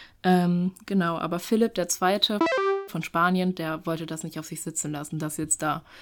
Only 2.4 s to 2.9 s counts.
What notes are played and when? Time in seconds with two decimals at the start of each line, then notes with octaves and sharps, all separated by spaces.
2.41 E4
2.46 E5
2.52 C5
2.58 G4